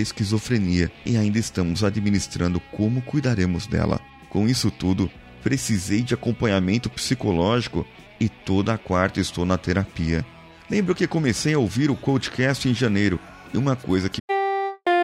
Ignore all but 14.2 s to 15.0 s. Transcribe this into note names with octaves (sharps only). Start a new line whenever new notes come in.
G4
F4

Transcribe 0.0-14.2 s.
esquizofrenia e ainda estamos administrando como cuidaremos dela. Com isso tudo, precisei de acompanhamento psicológico e toda a quarta estou na terapia. Lembro que comecei a ouvir o Coachcast em janeiro e uma coisa que